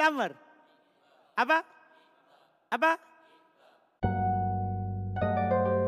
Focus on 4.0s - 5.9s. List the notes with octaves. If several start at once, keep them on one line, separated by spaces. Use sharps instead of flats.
G1 G2 F#3 A#3 F#5
F#5
G2 F#3 A3 D#5
D5
C5
G4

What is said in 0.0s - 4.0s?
amr apa? Apa?